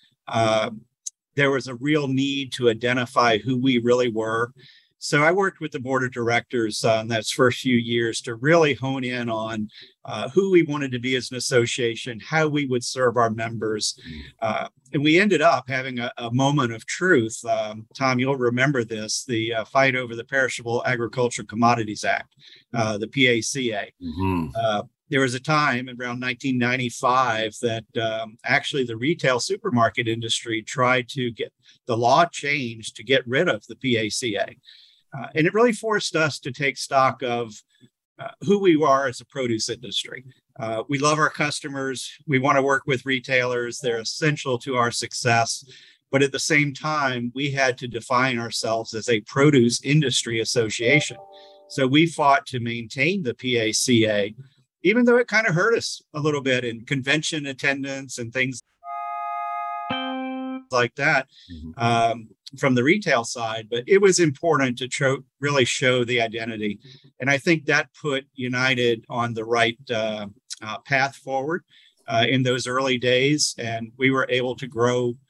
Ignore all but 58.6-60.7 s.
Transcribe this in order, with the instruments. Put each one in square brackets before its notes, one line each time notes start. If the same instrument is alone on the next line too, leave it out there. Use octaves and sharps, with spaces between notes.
[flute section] F5 G#5 D#6
[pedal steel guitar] C4 G5